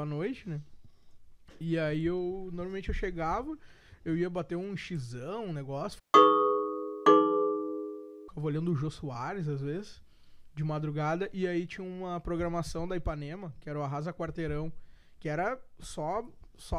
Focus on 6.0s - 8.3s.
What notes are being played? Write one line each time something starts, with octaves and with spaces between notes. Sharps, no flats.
D#4 G#4 B4 C#6 D#6
D#4 G#4 B4 C6 D6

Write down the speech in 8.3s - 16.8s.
ficava olhando o Jô Soares às vezes, de madrugada, e aí tinha uma programação da Ipanema, que era o Arrasa Quarteirão, que era só só